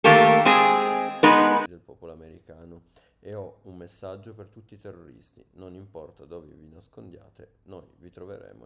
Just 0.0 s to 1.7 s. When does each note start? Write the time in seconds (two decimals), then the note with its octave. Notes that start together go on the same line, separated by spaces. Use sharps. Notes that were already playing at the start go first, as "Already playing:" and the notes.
0.04 D#3 A3 A#3 G4 A4
0.45 G#3 C4 G#4
1.23 G#3 B3 D#4 B4